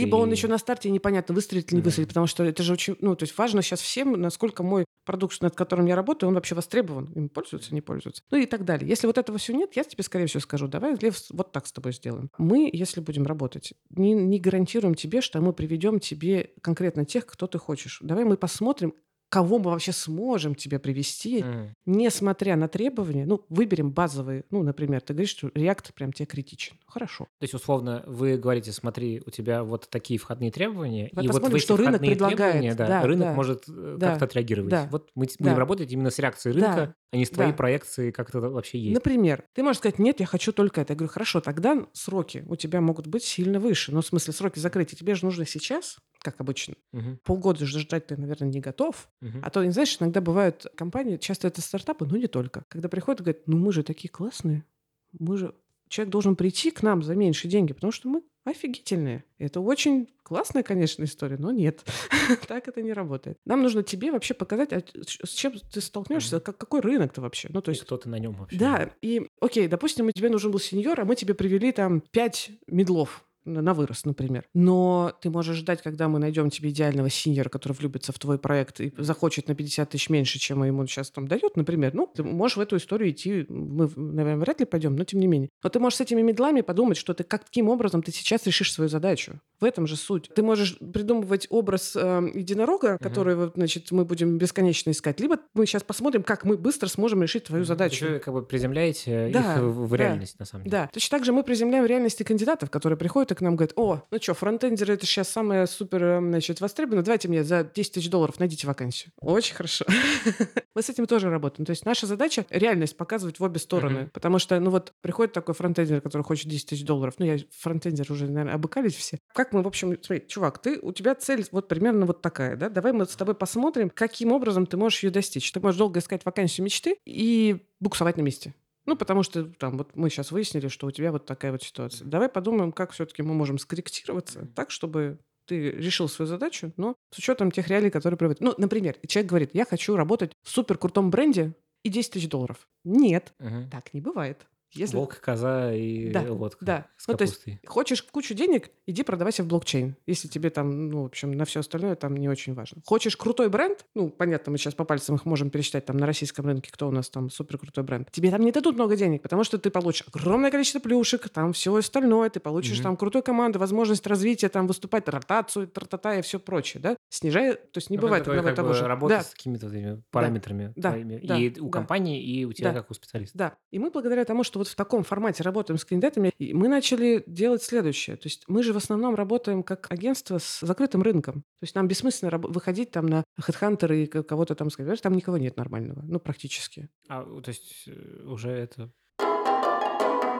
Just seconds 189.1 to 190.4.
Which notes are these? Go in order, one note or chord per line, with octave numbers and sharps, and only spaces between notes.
E4 G#4 A#4
C4 A#4
F4 D5
G#5 A#5
C#4 E4 B4
B3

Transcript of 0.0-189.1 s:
Либо и... он еще на старте непонятно, выстрелит или не mm-hmm. выстрелит, потому что это же очень, ну то есть важно сейчас всем, насколько мой продукт, над которым я работаю, он вообще востребован, им пользуются, не пользуются. Ну и так далее. Если вот этого всего нет, я тебе, скорее всего, скажу, давай, Лев, вот так с тобой сделаем. Мы, если будем работать, не, не гарантируем тебе, что мы приведем тебе конкретно тех, кто ты хочешь. Давай мы посмотрим, кого мы вообще сможем тебе привести, mm. несмотря на требования. Ну, выберем базовые. Ну, например, ты говоришь, что React прям тебе критичен. Хорошо. То есть, условно, вы говорите, смотри, у тебя вот такие входные требования, вот и вот в что рынок предлагает. Да, да, рынок да, может э, да, как-то отреагировать. Да, вот мы да. будем работать именно с реакцией рынка, да, а не с твоей да. проекцией, как это вообще есть. Например, ты можешь сказать, нет, я хочу только это. Я говорю, хорошо, тогда сроки у тебя могут быть сильно выше. Ну, в смысле, сроки закрытия тебе же нужно сейчас, как обычно. Угу. Полгода же ждать ты, наверное, не готов. Угу. А то, не знаешь, иногда бывают компании, часто это стартапы, но не только. Когда приходят и говорят, ну мы же такие классные, мы же... Человек должен прийти к нам за меньшие деньги, потому что мы офигительные. Это очень классная, конечно, история, но нет. так это не работает. Нам нужно тебе вообще показать, а с чем ты столкнешься, как, какой рынок ты вообще. Ну, то есть... И кто ты на нем вообще. Да, и окей, допустим, тебе нужен был сеньор, а мы тебе привели там пять медлов на вырост, например. Но ты можешь ждать, когда мы найдем тебе идеального синьора, который влюбится в твой проект и захочет на 50 тысяч меньше, чем ему сейчас там дают, например. Ну, ты можешь в эту историю идти, мы, наверное, вряд ли пойдем, но тем не менее. Но ты можешь с этими медлами подумать, что ты каким образом ты сейчас решишь свою задачу. В этом же суть. Ты можешь придумывать образ э, единорога, который, угу. значит, мы будем бесконечно искать, либо мы сейчас посмотрим, как мы быстро сможем решить твою задачу. Вы как бы приземляете да, их в, в да, реальность, на самом деле. Да. Точно так же мы приземляем реальности кандидатов, которые приходят к нам говорят, о, ну что, фронтендеры это сейчас самое супер, эм, значит, востребовано, давайте мне за 10 тысяч долларов найдите вакансию. Очень хорошо. Мы с этим тоже работаем. То есть наша задача реальность показывать в обе стороны. Потому что, ну вот, приходит такой фронтендер, который хочет 10 тысяч долларов. Ну, я фронтендер уже, наверное, обыкались все. Как мы, в общем, смотри, чувак, ты, у тебя цель вот примерно вот такая, да? Давай мы с тобой посмотрим, каким образом ты можешь ее достичь. Ты можешь долго искать вакансию мечты и буксовать на месте. Ну, потому что там вот мы сейчас выяснили, что у тебя вот такая вот ситуация. Давай подумаем, как все-таки мы можем скорректироваться так, чтобы ты решил свою задачу, но с учетом тех реалий, которые приводят. Ну, например, человек говорит, я хочу работать в супер крутом бренде и 10 тысяч долларов. Нет, угу. так не бывает. Если... Волк, коза и да, лодка да. с ну, то есть, хочешь кучу денег, иди продавайся в блокчейн. Если тебе там, ну, в общем, на все остальное там не очень важно. Хочешь крутой бренд? Ну, понятно, мы сейчас по пальцам их можем пересчитать там на российском рынке, кто у нас там супер крутой бренд. Тебе там не дадут много денег, потому что ты получишь огромное количество плюшек, там все остальное, ты получишь mm-hmm. там крутую команду, возможность развития, там выступать, ротацию, тра-та-та и все прочее, да? Снижая, то есть не ну, бывает одного того же. Работа да. с какими-то параметрами да. твоими. Да. И у да. компании, и у тебя да. как у специалиста. Да. И мы благодаря тому, что вот в таком формате работаем с кандидатами, мы начали делать следующее. То есть мы же в основном работаем как агентство с закрытым рынком. То есть нам бессмысленно выходить там на HeadHunter и кого-то там сказать, там никого нет нормального, ну, практически. А, то есть э, уже это...